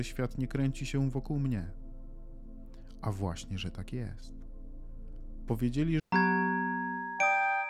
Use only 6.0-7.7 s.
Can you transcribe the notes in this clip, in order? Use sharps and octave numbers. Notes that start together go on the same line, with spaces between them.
F#3 B3 G4 A#5 G#6
D5 G5 D#6 D7